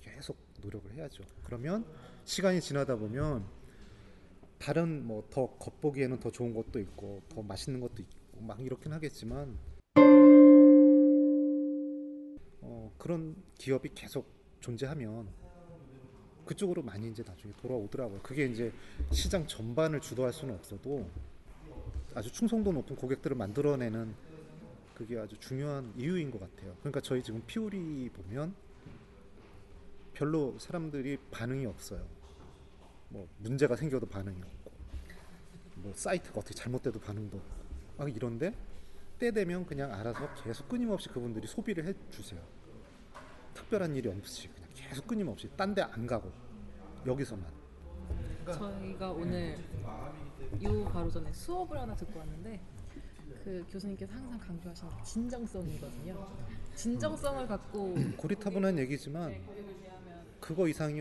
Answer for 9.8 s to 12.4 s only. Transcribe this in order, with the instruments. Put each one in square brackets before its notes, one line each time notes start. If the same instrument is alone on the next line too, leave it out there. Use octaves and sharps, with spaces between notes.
[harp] D4 C5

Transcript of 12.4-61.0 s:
어, 그런 기업이 계속 존재하면 그쪽으로 많이 이제 나중에 돌아오더라고요. 그게 이제 시장 전반을 주도할 수는 없어도 아주 충성도 높은 고객들을 만들어내는 그게 아주 중요한 이유인 것 같아요. 그러니까 저희 지금 피오리 보면 별로 사람들이 반응이 없어요. 뭐 문제가 생겨도 반응이 없고, 뭐 사이트가 어떻게 잘못돼도 반응도 없고, 막 이런데 때 되면 그냥 알아서 계속 끊임없이 그분들이 소비를 해주세요. 특별한 일이 없이 계속 끊임없이 딴데안 가고 여기서만. 저희가 오늘 요 바로 전에 수업을 하나 듣고 왔는데 그 교수님께서 항상 강조하시는 게 진정성이거든요. 진정성을 갖고 고리타분한 얘기지만 그거 이상이